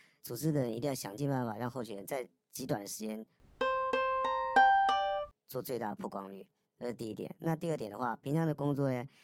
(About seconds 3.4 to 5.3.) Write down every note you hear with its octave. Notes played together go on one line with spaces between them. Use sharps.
C5
C5
A#5
G5
D5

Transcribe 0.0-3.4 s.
组织的人一定要想尽办法让候选人在极短的时间